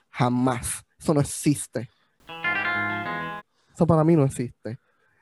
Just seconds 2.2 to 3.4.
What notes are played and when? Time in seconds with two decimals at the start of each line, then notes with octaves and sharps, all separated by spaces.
2.29 E3
2.44 G#2 F4
2.55 G4
2.60 E3
2.65 F4
2.75 G#2
2.90 F3
3.06 E2 G#3
3.21 E3